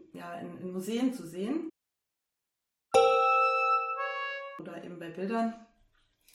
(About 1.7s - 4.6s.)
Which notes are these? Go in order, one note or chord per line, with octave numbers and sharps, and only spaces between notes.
A#4 C5 G5 E6
C#5